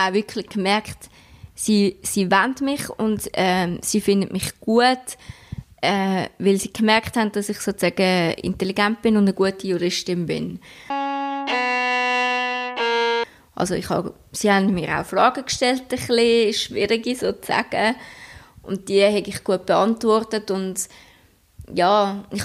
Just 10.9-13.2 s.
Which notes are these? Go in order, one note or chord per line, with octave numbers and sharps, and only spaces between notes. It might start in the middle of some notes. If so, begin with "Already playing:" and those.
Already playing: C#4
B3
A#3